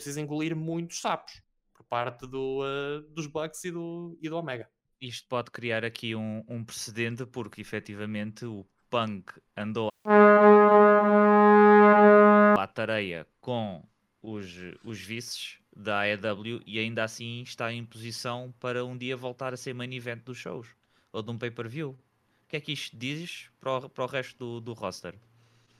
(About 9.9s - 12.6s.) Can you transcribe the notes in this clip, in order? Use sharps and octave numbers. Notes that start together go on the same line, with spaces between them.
G#3
G#3
G#3
G#3
G#3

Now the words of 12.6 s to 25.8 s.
à tareia com os, os vices da AEW e ainda assim está em posição para um dia voltar a ser main event dos shows ou de um pay-per-view. O que é que isto diz para o, para o resto do, do roster?